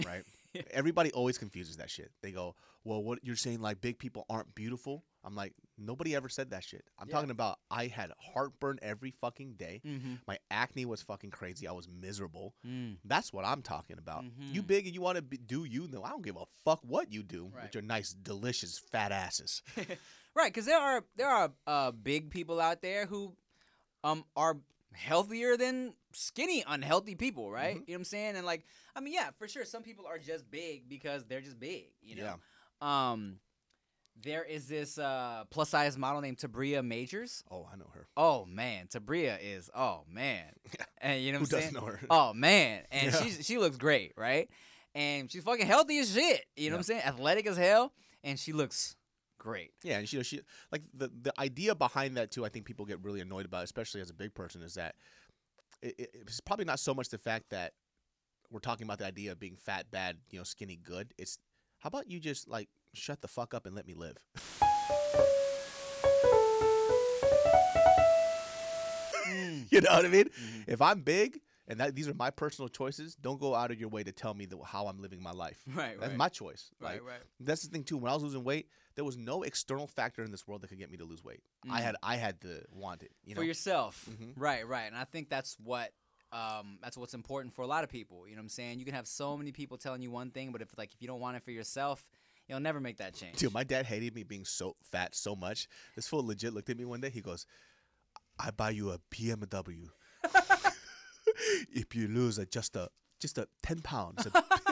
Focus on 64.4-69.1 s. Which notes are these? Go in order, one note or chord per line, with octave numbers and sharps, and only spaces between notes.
G#5
D5
D5
C#5
C#5
B4
A4
A4
B4
C#5
D5
E5
F#5
E5
F#5
E5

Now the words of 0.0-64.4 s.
right? Everybody always confuses that shit. They go, "Well, what you're saying like big people aren't beautiful?" I'm like, "Nobody ever said that shit." I'm talking about I had heartburn every fucking day. Mm-hmm. My acne was fucking crazy. I was miserable. Mm. That's what I'm talking about. Mm-hmm. You big and you want to do you? No, I don't give a fuck what you do Right. with your nice, delicious fat asses. Right, because there are there are uh, big people out there who um are healthier than skinny, unhealthy people, right? Mm-hmm. You know what I'm saying? And like, I mean, yeah, for sure, some people are just big because they're just big. You know. Yeah. Um, there is this uh plus size model named Tabria Majors. oh, I know her. Oh man, Tabria is oh man, and you know Who what I'm doesn't saying? know her? Oh man, and Yeah. she's she looks great, right? And she's fucking healthy as shit. You know what I'm saying? Athletic as hell, and she looks great. Yeah, and she, you know, she like the the idea behind that too. I think people get really annoyed about, especially as a big person, is that it, it- it's probably not so much the fact that we're talking about the idea of being fat bad, you know, skinny good. It's how about you just like shut the fuck up and let me live.